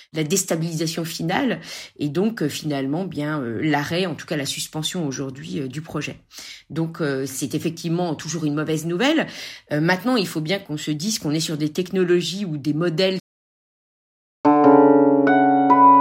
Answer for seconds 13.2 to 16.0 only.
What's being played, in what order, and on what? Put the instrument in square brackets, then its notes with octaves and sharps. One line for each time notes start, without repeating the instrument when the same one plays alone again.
[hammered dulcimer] D3
C#3
F#5
B4